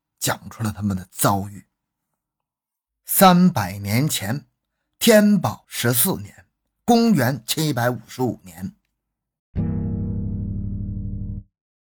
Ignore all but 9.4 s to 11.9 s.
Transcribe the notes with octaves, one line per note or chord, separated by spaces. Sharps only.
D1 G2 E3 A#3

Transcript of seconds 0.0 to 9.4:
讲出了他们的遭遇。三百年前，天宝十四年，公元七百五十五年，